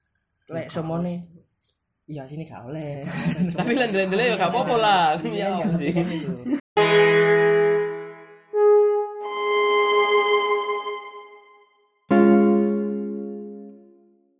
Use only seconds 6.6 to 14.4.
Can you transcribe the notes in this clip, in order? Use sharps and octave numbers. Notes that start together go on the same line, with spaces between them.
E3 G#3 G#4
G#4
G#4 C6
G#3 C#4 F4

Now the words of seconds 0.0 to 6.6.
lek somone iya sini gak oleh. Tapi lain-lain ya gak apa-apa lah. Iya, Ya apa sih?